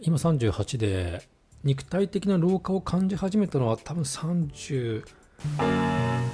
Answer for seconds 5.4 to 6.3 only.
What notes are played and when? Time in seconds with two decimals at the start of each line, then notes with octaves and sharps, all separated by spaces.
5.44 D3
5.59 F#2 A#3
5.98 B2